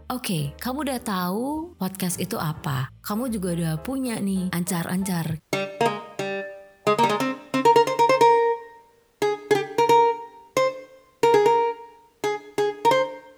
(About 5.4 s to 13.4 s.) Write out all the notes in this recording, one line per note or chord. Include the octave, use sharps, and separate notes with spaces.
G3
A#3
G#3
G3
G#3
A#3
G3
G#3
C4
C4
A#4
A#4
C5
A#4
C5
A#4
G#4
G#4
G4
A#4
A#4
C5
A#4
G#4
A#4
G#4
G#4
A#4
C5